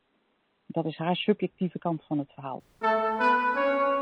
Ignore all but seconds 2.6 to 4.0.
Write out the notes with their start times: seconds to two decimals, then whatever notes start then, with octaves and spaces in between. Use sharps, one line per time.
2.82 A3 A4
3.19 B3 B4
3.55 C#4 C#5